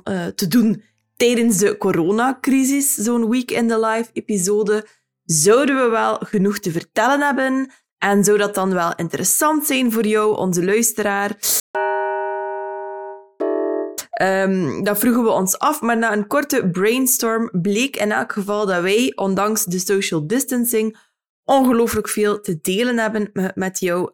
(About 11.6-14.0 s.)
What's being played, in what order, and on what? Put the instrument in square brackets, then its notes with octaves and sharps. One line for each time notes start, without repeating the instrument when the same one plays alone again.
[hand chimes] G4 D#5 G#5 A#5 F#6
D#4 F4 G4 A4 D5 E5